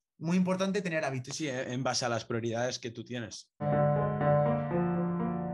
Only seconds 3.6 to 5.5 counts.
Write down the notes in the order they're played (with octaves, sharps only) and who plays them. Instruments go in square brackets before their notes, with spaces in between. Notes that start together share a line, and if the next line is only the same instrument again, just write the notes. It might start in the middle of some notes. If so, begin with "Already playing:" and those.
Already playing: [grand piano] G#2 D3
D3
G#3
D3
A#3
F3
F3
A#3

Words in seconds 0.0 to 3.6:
muy importante tener hábitos. Sí, en base a las prioridades que tú tienes.